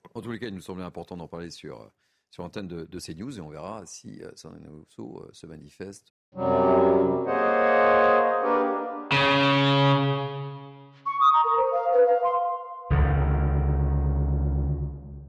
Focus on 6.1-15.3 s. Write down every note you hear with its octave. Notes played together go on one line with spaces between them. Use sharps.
F#2 C3 F#3 G3
A#3 G#4 C5 C#5 D#5 F#5
A#3 D4 G4 A#4 B4
C#3
C#6
D#6
A#5
A#4
C5
F5
B4
F5
C6
C#2 D3 D#3